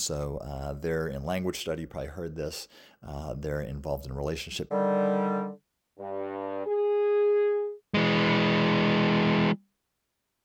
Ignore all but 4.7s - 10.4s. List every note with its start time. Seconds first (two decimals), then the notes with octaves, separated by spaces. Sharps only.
4.71 D3 D#3 G3
5.99 G2
6.66 G#4
7.94 E3 G#3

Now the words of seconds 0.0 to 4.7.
so uh, they're in language study. You probably heard this. Uh, they're involved in relationship